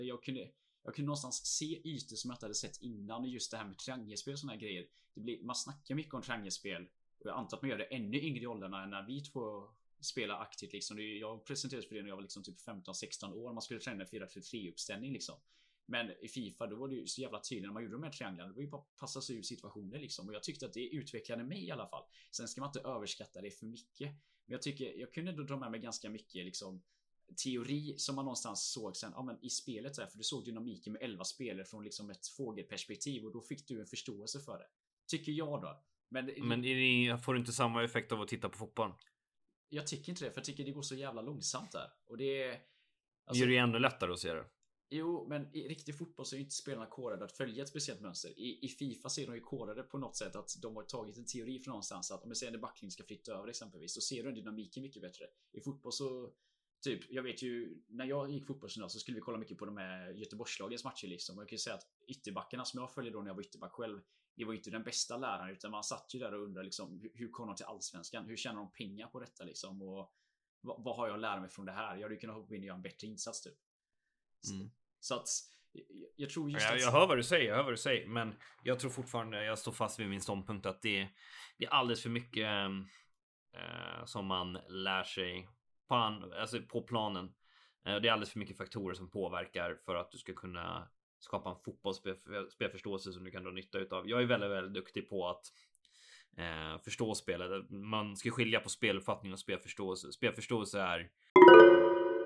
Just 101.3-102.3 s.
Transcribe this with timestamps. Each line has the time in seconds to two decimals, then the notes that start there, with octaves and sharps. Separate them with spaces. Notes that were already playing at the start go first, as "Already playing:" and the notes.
101.36 F#4
101.42 F4
101.48 C5
101.54 A4
101.60 C#5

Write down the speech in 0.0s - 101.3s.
Jag kunde, jag kunde någonstans se ytor som jag inte hade sett innan. Just det här med triangelspel och såna här grejer. Det blir, man snackar mycket om triangelspel. Och jag antar att man gör det ännu yngre i åldrarna än när vi två spela aktivt liksom. Jag presenterades för det när jag var liksom typ 15-16 år. Man skulle träna 4-3 uppställning liksom. Men i Fifa då var det ju så jävla tydligt när man gjorde de här trianglarna. Det var ju bara att passa sig ur situationer liksom. Och jag tyckte att det utvecklade mig i alla fall. Sen ska man inte överskatta det för mycket. Men jag tycker jag kunde ändå dra med mig ganska mycket liksom teori som man någonstans såg sen ja, men i spelet. Där, för du såg dynamiken med 11 spelare från liksom ett fågelperspektiv och då fick du en förståelse för det. Tycker jag då. Men, men det, får du inte samma effekt av att titta på fotboll? Jag tycker inte det, för jag tycker det går så jävla långsamt där. Och det är... Alltså, gör det ännu lättare att se det. Jo, men i riktig fotboll så är ju inte spelarna kodade att följa ett speciellt mönster. I, I Fifa så är de ju kodade på något sätt att de har tagit en teori från någonstans att om jag säger en backlinje ska flytta över exempelvis, så ser du dynamiken mycket bättre. I fotboll så Typ, jag vet ju när jag gick fotbollsgymnasium så skulle vi kolla mycket på de här Göteborgslagens matcher liksom. Och jag kan ju säga att ytterbackarna som jag följde då när jag var ytterback själv, det var ju inte den bästa läraren utan man satt ju där och undrade liksom hur kom de till allsvenskan? Hur tjänar de pengar på detta liksom? Och vad, vad har jag att lära mig från det här? Jag hade ju kunnat hoppa in och göra en bättre insats typ. Mm. Så att jag tror just jag, jag hör vad du säger, jag hör vad du säger, men jag tror fortfarande, jag står fast vid min ståndpunkt att det, det är alldeles för mycket äh, som man lär sig fan alltså på planen. Eh, det är alldeles för mycket faktorer som påverkar för att du ska kunna skapa en fotbollsspelförståelse som du kan dra nytta utav. Jag är väldigt, väldigt duktig på att eh, förstå spelet. Man ska skilja på speluppfattning och spelförståelse. Spelförståelse är